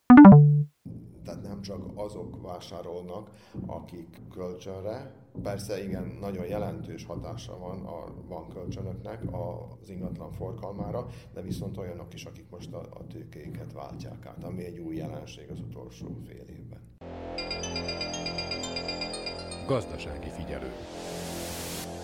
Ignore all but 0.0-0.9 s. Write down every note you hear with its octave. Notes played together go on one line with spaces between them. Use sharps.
B3
D4
G3
D3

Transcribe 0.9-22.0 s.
tehát nem csak azok vásárolnak, akik kölcsönre, persze igen, nagyon jelentős hatása van a bankkölcsönöknek az ingatlan forgalmára, de viszont olyanok is, akik most a, a tőkéket váltják át, ami egy új jelenség az utolsó fél évben. Gazdasági figyelő